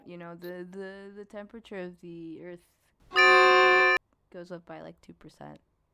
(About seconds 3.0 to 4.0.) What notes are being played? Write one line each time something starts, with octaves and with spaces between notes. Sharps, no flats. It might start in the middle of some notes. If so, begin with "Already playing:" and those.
F#4 C5 D#6 A6 D7